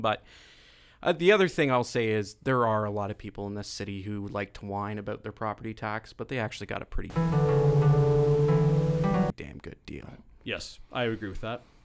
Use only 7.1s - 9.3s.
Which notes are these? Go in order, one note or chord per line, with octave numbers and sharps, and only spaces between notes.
E3
D3
C#3
D3
E3
G3
F#3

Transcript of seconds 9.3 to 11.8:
damn good deal. Yes, I agree with that.